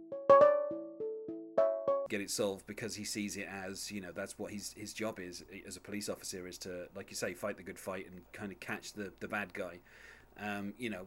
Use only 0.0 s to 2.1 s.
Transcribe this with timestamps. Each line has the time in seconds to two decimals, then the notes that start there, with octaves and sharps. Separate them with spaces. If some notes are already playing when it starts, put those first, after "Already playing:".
Already playing: E4
0.12 C#5
0.30 C#5
0.41 C#5 D5
0.71 E4
1.00 A4
1.28 E4
1.58 C#5 E5
1.88 C#5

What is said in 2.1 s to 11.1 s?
get it solved because he sees it as you know that's what his his job is as a police officer is to like you say fight the good fight and kind of catch the the bad guy. Um, you know,